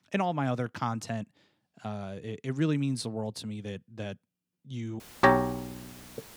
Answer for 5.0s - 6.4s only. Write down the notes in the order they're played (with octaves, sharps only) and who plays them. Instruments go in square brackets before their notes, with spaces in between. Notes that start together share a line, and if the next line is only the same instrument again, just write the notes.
[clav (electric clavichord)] B1 G4 C#5 A#5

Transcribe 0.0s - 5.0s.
and all my other content. Uh, it, it, really means the world to me that that you